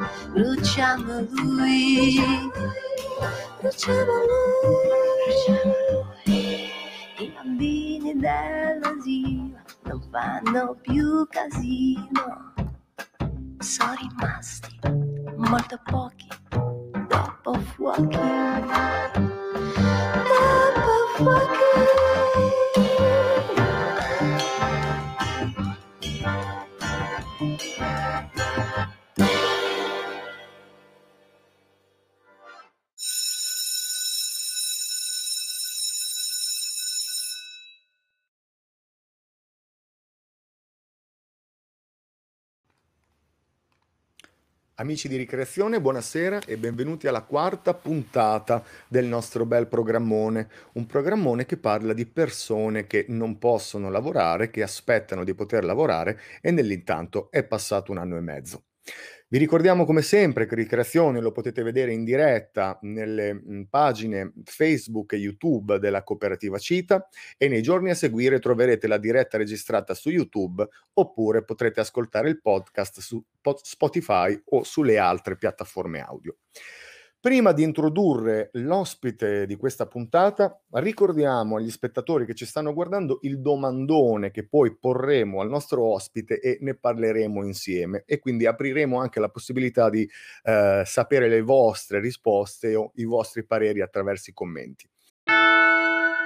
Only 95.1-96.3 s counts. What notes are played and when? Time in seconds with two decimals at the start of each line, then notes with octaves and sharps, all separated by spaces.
95.29 E4 A4 F#6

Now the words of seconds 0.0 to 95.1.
bruciamo lui. Bruciamo lui. I bambini dell'asilo non fanno più casino. Sono rimasti molto pochi dopo fuochi. Amici di Ricreazione, buonasera e benvenuti alla quarta puntata del nostro bel programmone. Un programmone che parla di persone che non possono lavorare, che aspettano di poter lavorare e nell'intanto è passato un anno e mezzo. Vi ricordiamo come sempre che Ricreazione lo potete vedere in diretta nelle pagine Facebook e YouTube della cooperativa Cita e nei giorni a seguire troverete la diretta registrata su YouTube oppure potrete ascoltare il podcast su po- Spotify o sulle altre piattaforme audio. Prima di introdurre l'ospite di questa puntata, ricordiamo agli spettatori che ci stanno guardando il domandone che poi porremo al nostro ospite e ne parleremo insieme e quindi apriremo anche la possibilità di eh, sapere le vostre risposte o i vostri pareri attraverso i commenti.